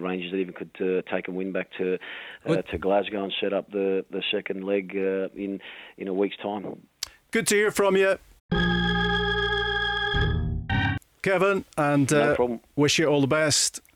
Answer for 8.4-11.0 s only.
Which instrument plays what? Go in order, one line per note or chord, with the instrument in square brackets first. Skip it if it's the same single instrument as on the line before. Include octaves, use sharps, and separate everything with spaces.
[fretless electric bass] A#1 F3 [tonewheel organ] G#4 G#6
[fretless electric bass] E1 A1 D#2
[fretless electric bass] F2 G#2 C#3 [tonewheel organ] G5 A#5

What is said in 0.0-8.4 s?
Rangers that even could take a win back to to Glasgow and set up the the second leg in in a week's time. Good to hear from you.